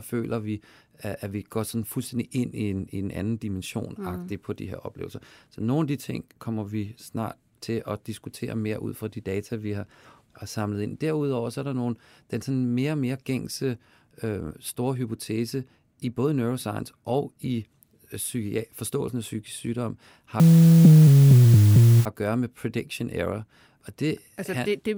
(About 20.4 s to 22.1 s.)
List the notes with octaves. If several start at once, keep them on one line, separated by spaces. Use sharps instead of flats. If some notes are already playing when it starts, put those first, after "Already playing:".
Already playing: E3
D#3
C#3
B2
A#2
G#2
A#2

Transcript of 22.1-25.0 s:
at gøre med prediction error. Og det, altså han, det, det